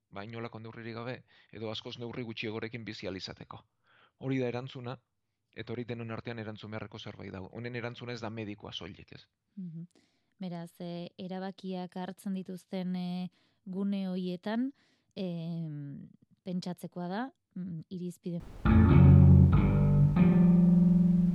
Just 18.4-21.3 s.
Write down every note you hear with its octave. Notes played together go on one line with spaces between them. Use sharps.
A1 F2
F2 C#3 F3 F#3
G1 G2
F3 G3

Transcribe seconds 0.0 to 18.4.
ba inolako neurririk gabe edo askoz neurri gutxiagorekin bizi ahal izateko. Hori da erantzuna eta hori denon artean erantzun beharreko zerbait dago. Honen erantzuna ez da medikoa soilik, ez? Mhm. Beraz, e, erabakiak hartzen dituzten e, gune hoietan, e, pentsatzekoa da, mm, irizpide,